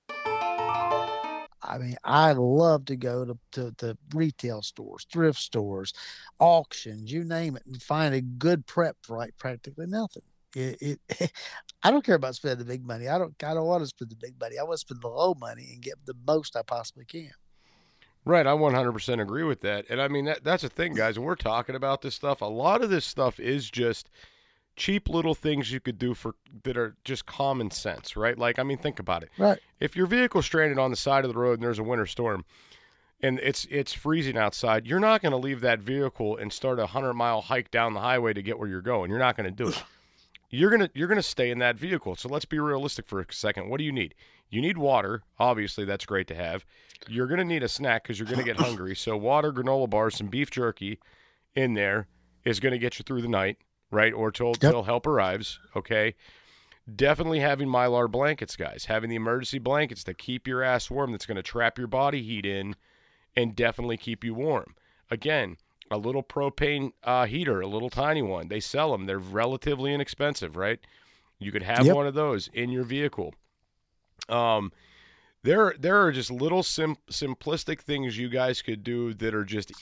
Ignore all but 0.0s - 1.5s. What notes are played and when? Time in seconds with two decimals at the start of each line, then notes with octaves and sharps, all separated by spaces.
0.09 D5
0.25 A4 A5
0.41 F4
0.58 A4 A#5
0.69 D6
0.74 F4
0.80 C6
0.90 A4 D5
1.07 A4
1.24 D#4